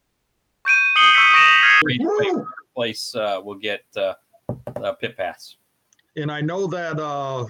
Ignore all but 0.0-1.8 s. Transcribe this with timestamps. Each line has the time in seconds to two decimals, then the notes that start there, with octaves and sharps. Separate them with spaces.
0.65 C#6 G6 D7 D#7
0.96 D#6 C7 C#7 F#7 G7
1.14 C#6 E6 G6 B6 C#7
1.34 C#6 A#6 D7 E7 F7
1.61 F6 G#6 C7 C#7 D#7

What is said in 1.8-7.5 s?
Raceway Woo! place uh, will get uh, a pit pass. And I know that uh,